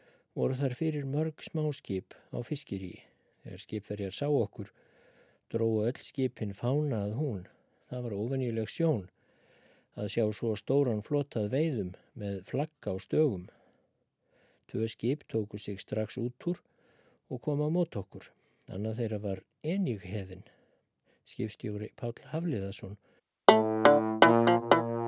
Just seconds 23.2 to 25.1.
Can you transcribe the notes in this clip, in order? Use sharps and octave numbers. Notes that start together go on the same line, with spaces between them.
A2 A3
D3
A#2 E3
F3
A#2
E3